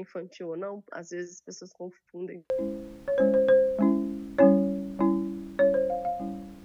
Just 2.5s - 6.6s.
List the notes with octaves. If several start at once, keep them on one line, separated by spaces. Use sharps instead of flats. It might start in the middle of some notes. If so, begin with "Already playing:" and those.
Already playing: C5
G#3 C#4 E4
C#5
G#3 C#4 E4 C5
C5
C5
G#3 C#4 E4
G3 C#4 E4 C#5
G3 C#4 E4
G3 C#4 E4 C#5
C5
F5
F5
G3 C#4 E4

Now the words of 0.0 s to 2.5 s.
infantil ou não, às vezes as pessoas confundem